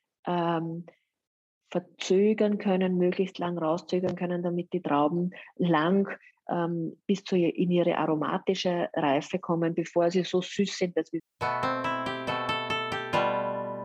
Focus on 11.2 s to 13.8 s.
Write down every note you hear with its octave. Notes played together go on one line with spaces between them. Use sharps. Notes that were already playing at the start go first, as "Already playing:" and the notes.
B2 A3 B3
C4
E4
G4
B2 A3 A4
A4
A4
G4
B2 G3 F4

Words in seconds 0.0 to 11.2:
ähm, verzögern können, möglichst lang rauszögern können, damit die Trauben lang ähm, bis zu in ihre aromatische Reife kommen, bevor sie so süß sind, dass wir